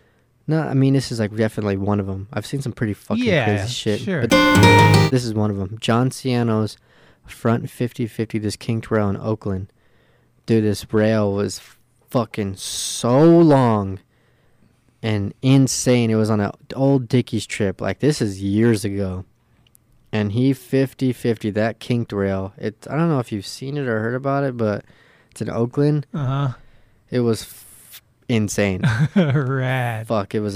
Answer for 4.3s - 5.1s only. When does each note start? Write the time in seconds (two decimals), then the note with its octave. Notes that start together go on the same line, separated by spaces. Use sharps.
4.31 D4 C5
4.55 G#2
4.63 A#4
4.79 D#3
4.94 G4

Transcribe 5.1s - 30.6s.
this is one of them. John Sciano's front 50 50, this kinked rail in Oakland. Dude, this rail was fucking so long and insane. It was on an old Dickies trip. Like, this is years ago and he 50 50 that kinked rail it i don't know if you've seen it or heard about it but it's in oakland Uh huh. it was insane. Rad. fuck it was